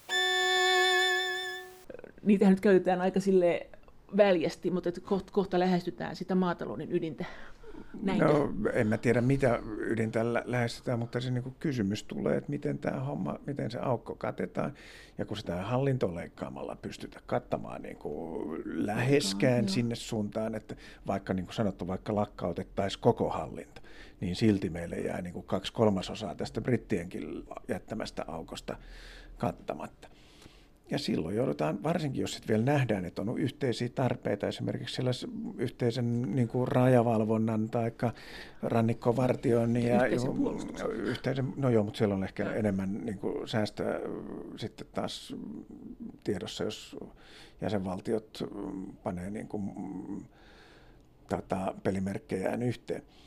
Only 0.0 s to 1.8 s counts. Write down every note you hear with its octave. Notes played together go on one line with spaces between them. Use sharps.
F#4 A6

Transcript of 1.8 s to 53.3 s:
niitähän nyt käytetään aika sille väljästi, mutta kohta, kohta lähestytään sitä maatalouden ydintä. Näinkö? No, en mä tiedä mitä ydintä lähestytään, mutta se niin kysymys tulee, että miten tämä homma, miten se aukko katetaan. Ja kun sitä hallintoleikkaamalla pystytä kattamaan niin kuin läheskään no, sinne suuntaan, että vaikka niin kuin sanottu, vaikka lakkautettaisiin koko hallinto, niin silti meille jää niin kuin kaksi kolmasosaa tästä brittienkin jättämästä aukosta kattamatta. Ja silloin joudutaan, varsinkin jos sitten vielä nähdään, että on yhteisiä tarpeita, esimerkiksi sellaisen yhteisen niin kuin rajavalvonnan tai rannikkovartion ja yhteisen, yhteisen No joo, mutta siellä on ehkä ja. enemmän niin kuin säästöä sitten taas tiedossa, jos jäsenvaltiot panee niin kuin, tota, pelimerkkejään yhteen.